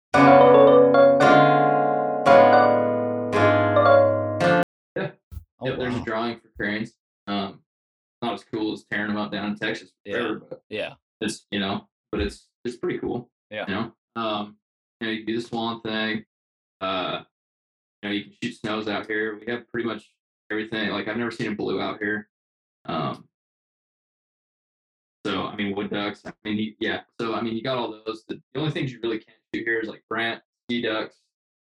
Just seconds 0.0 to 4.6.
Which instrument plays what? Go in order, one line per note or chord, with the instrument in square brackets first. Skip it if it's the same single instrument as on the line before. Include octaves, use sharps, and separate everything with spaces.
[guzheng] F#2 C#3 F#3 B3 D4 [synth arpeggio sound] D5 F#5
[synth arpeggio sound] C#5 F5
B4 D5
A4 C#5
B4 D5
C#5 F5
[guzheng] D3 G#3 C#4 F4 [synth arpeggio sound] D5 F#5
[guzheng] A2 G#3 B3 D4 F4 [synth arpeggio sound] C#5 F5
[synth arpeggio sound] D5 F#5
[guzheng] G#2 G#3 D4 F4
[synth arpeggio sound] D5
C#5 F5
[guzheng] F3 A3 D4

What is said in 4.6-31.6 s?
Yeah. Oh, yep, there's a drawing for cranes. Um, not as cool as tearing them up down in Texas, for Yeah. but Yeah. it's you know, but it's it's pretty cool. Yeah. You know, um, you know, you can do the swan thing. Uh, you know, you can shoot snows out here. We have pretty much everything. Like I've never seen a blue out here. Um, so I mean, wood ducks. I mean, you, yeah. So I mean, you got all those. The, the only things you really can't shoot here is like brant, sea ducks,